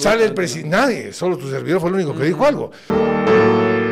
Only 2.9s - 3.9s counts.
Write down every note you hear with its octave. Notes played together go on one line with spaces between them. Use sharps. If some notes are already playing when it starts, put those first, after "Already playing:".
Already playing: D#2 D#3 G3 A#3 A4
A2 F#3 A#3 A4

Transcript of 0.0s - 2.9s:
Sale el presidente, nadie, solo tu servidor fue el único que dijo algo.